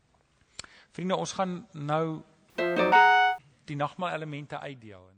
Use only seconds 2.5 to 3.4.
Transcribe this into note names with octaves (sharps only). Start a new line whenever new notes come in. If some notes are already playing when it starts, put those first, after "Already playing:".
F3 C5 E5
F2 F#3 D#4 C5 D5
G#4 F#5 A#5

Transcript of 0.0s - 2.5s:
Vriende, ons gaan nou